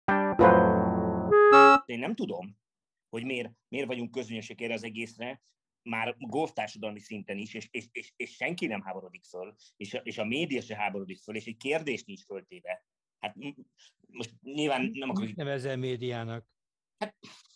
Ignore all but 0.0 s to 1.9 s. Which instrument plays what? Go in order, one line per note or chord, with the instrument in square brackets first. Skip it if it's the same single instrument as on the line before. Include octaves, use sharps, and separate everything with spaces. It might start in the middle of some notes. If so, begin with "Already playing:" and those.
[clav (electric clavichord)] G3 D4 [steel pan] G5
[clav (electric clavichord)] F2 A2 F#3 [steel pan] F4 B4 C5
[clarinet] G#4
[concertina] C#4 E6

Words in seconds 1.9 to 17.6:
én nem tudom, hogy miért, miért vagyunk közönösek erre az egészre, már golftársadalmi szinten is, és, és, és, és senki nem háborodik föl, és a, és a média se háborodik föl, és egy kérdés nincs föltéve. Hát most nyilván nem akarok... Mit nevezel médiának? Hát,